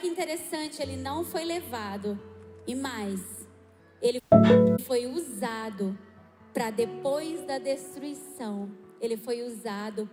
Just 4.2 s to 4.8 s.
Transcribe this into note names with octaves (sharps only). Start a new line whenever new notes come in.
A2 F#3 A3 E5
B4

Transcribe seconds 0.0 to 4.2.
que interessante, ele não foi levado, e mais, ele